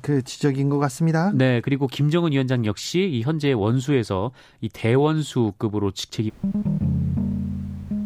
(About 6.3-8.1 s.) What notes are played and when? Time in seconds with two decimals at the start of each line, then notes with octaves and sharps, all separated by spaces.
6.43 G3
6.54 G#3
6.65 D#3 G3
6.81 F2 C#3 F3 G#3
7.17 G3 A#3
7.91 G#3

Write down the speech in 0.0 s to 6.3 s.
그 지적인 것 같습니다. 네, 그리고 김정은 위원장 역시 이 현재 원수에서 이 대원수급으로 직책이